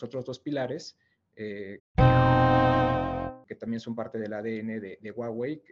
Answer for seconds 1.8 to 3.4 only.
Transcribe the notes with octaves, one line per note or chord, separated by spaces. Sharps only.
F1 B2 C4 D#4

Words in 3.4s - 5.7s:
que también son parte del ADN de, Huawei,